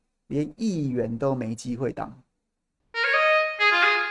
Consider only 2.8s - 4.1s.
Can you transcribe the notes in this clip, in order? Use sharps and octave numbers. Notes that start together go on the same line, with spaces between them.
A#4
C#5
D#5
G#4
F4
G#4